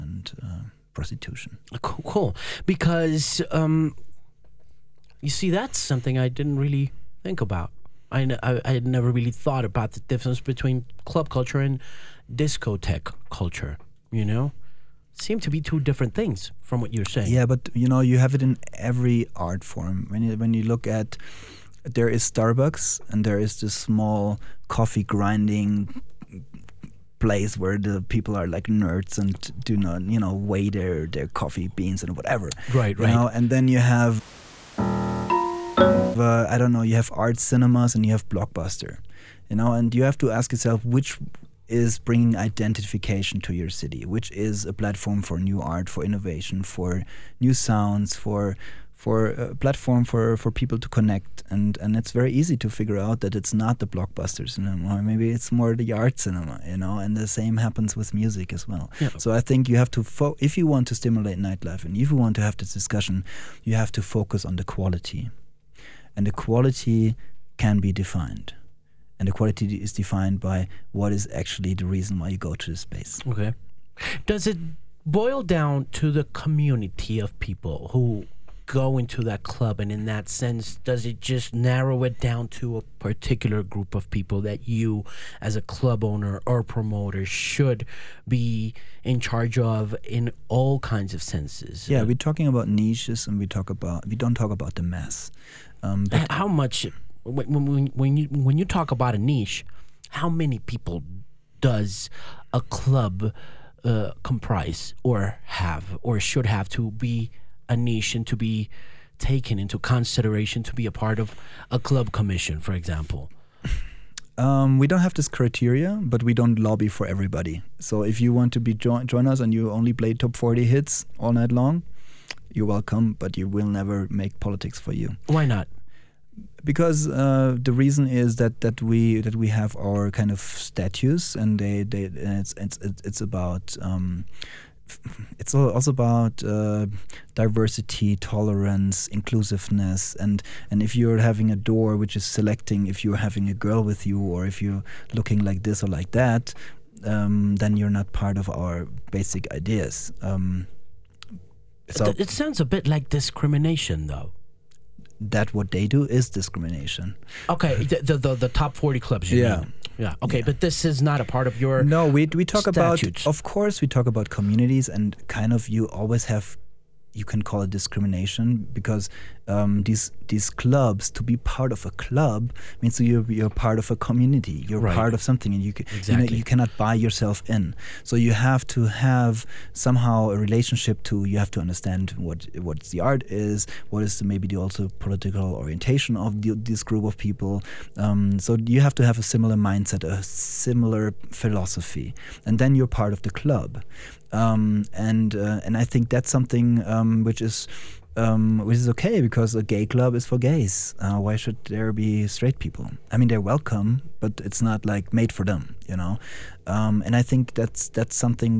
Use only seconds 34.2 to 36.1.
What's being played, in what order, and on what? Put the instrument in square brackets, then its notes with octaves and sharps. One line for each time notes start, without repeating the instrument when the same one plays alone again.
[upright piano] D#1
[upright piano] F4 A#5 [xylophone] B5
[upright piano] D2 G2 B2 [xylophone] C#5 E6
[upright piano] B1 F#2 B3